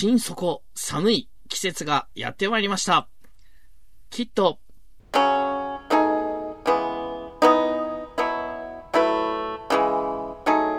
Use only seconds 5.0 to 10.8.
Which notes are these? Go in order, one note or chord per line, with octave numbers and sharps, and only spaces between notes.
C#3 F#3 C#4
B2 A3 D#4 G#4
C#3 E3 G#3 B3
E3 B3 D#4
B2 F#3 B3 E4
F#3 A3 E4 B4
C#3 E3 G#3
F#3 A3 D#4 G#4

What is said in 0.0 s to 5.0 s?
心底寒い季節がやってまいりました。きっと、